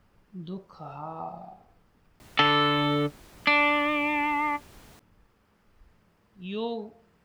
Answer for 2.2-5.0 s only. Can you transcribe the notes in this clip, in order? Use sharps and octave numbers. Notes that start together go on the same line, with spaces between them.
D3 A4
D4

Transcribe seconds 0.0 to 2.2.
दुख।